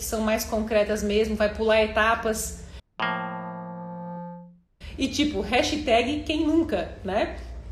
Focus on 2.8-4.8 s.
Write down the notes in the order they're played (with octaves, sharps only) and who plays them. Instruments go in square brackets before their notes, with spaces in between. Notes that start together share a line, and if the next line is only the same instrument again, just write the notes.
[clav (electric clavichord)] A2 A#3 [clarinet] F3